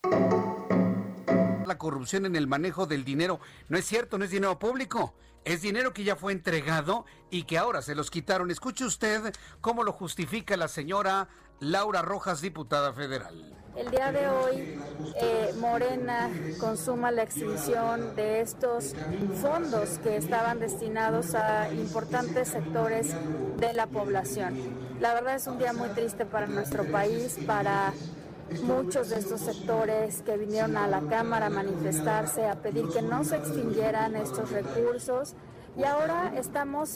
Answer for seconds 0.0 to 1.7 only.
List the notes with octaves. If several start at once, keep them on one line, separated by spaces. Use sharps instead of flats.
F#4
A1 G2 F#3 C4 E4 G4
F#4 A4
A1 G2 F#3 C4
A1 G2 F#3 C4 E4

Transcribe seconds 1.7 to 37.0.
la corrupción en el manejo del dinero. No es cierto, no es dinero público, es dinero que ya fue entregado y que ahora se los quitaron. Escuche usted cómo lo justifica la señora Laura Rojas, diputada federal. El día de hoy, eh, Morena consuma la extinción de estos fondos que estaban destinados a importantes sectores de la población. La verdad es un día muy triste para nuestro país, para muchos de estos sectores que vinieron a la Cámara a manifestarse, a pedir que no se extinguieran estos recursos. Y ahora estamos